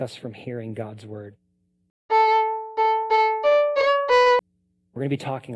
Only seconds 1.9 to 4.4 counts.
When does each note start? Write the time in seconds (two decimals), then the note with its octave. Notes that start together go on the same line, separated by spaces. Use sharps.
2.11 A4
2.77 A4
3.11 A4
3.43 D5
3.76 C#5
4.09 B4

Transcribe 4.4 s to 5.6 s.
We're going to be talking